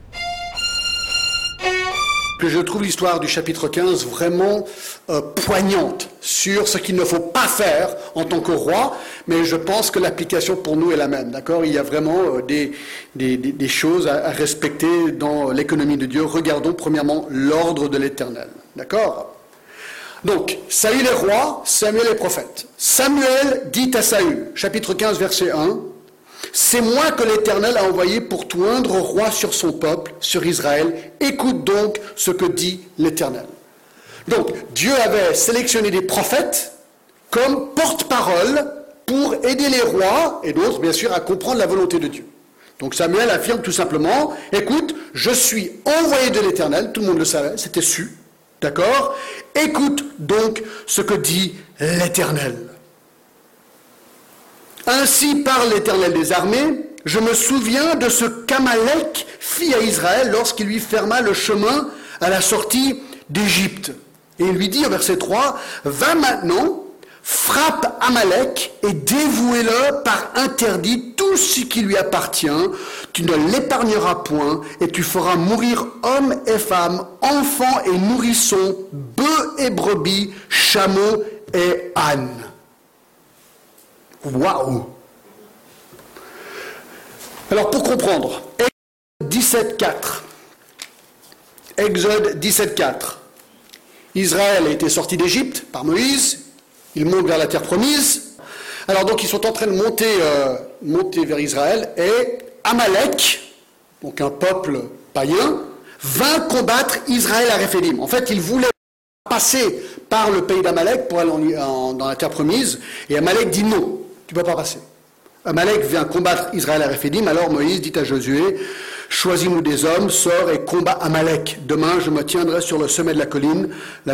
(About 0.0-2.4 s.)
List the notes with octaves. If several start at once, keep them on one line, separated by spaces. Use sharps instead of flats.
F5
F6
F6
F#4
D6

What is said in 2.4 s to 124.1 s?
que je trouve l'histoire du chapitre 15 vraiment euh, poignante sur ce qu'il ne faut pas faire en tant que roi, mais je pense que l'application pour nous est la même, d'accord? Il y a vraiment euh, des, choses à, à respecter dans l'économie de Dieu. Regardons premièrement l'ordre de éternel. D'accord? Donc, Saül est roi, Samuel est prophète. Samuel dit à Saül, chapitre 15, verset 1, C'est moi que l'Éternel a envoyé pour toindre roi sur son peuple, sur Israël. Écoute donc ce que dit l'Éternel. Donc, Dieu avait sélectionné des prophètes comme porte-parole pour aider les rois et d'autres, bien sûr, à comprendre la volonté de Dieu. Donc Samuel affirme tout simplement, écoute, je suis envoyé de l'Éternel, tout le monde le savait, c'était su, d'accord? Écoute donc ce que dit l'Éternel. Ainsi parle l'Éternel des armées, je me souviens de ce qu'Amalek fit à Israël lorsqu'il lui ferma le chemin à la sortie d'Égypte. Et il lui dit au verset 3, va maintenant, frappe Amalek et dévouez-le par interdit tout ce qui lui appartient. Tu ne l'épargneras point et tu feras mourir hommes et femmes, enfants et nourrissons, bœufs et brebis, chameaux et ânes. Waouh Alors pour comprendre, Exode 17.4. Exode 17.4. Israël a été sorti d'Égypte par Moïse, ils montent vers la terre promise. Alors donc ils sont en train de monter, euh, monter vers Israël et Amalek, donc un peuple païen, vint combattre Israël à Réphédim. En fait, ils voulaient passer par le pays d'Amalek pour aller dans la terre promise, et Amalek dit non, tu ne peux pas passer. Amalek vient combattre Israël à Réphédim, alors Moïse dit à Josué, choisis-nous des hommes, sors et combat Amalek. Demain, je me tiendrai sur le sommet de la colline, la